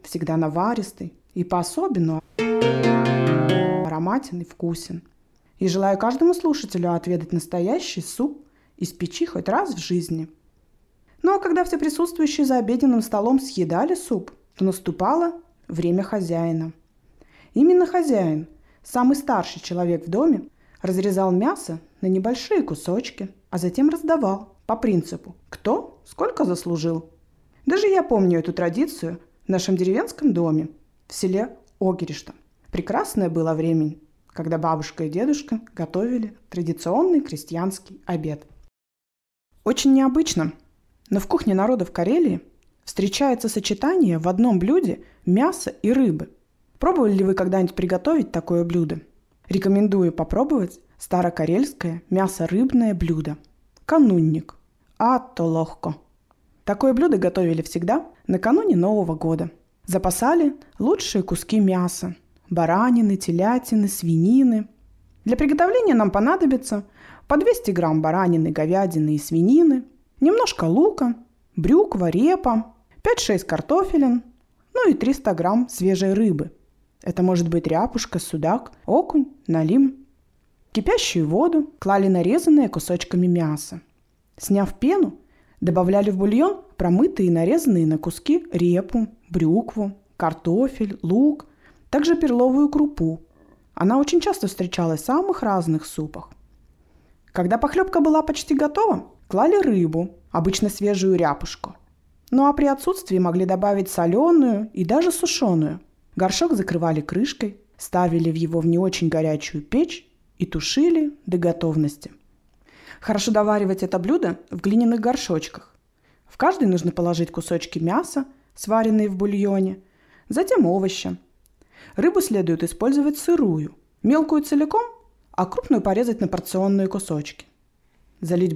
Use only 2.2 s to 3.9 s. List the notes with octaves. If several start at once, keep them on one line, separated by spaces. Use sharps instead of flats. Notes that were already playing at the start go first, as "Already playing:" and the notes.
A#3 A4
C3 A#4
A#3 F4
C3 F4
D#3
F#3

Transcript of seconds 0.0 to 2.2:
всегда наваристый и по-особенному